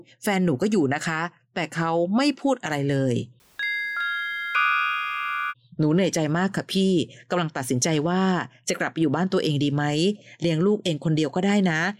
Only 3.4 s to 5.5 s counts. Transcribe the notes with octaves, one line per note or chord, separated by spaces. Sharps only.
G#6 C7
F6 G#6
D6 D#6 F#6 D7 D#7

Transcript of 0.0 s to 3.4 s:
แฟนหนูก็อยู่นะคะแต่เขาไม่พูดอะไรเลย